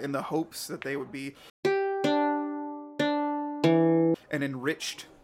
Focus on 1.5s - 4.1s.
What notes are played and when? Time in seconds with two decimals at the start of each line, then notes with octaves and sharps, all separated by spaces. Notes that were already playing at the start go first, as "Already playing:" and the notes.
1.65 G4
2.04 D4
2.99 D4
3.64 E3